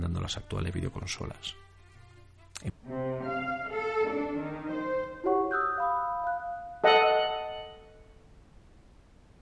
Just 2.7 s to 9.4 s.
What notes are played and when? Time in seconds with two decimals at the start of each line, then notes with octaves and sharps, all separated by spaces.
2.86 C3
3.27 F5
3.71 A4
4.09 D4
4.39 D#3
4.74 C5
5.24 E4 F#4 G4 C#5 F#5 C#6
5.51 D#6 E6 F#6 G6
5.78 F5 B5 D#6
6.24 F5 F#6
6.84 A4 D#5 F#5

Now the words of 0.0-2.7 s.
dando las actuales videoconsolas. Y